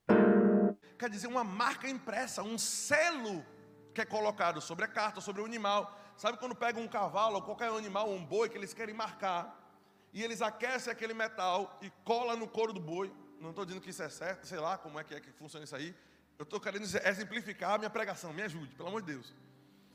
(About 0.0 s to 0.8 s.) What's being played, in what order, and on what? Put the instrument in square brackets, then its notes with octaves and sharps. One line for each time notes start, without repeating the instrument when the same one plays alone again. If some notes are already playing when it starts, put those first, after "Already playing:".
[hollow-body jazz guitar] G3 G#3 A#3 D#4 F4 A4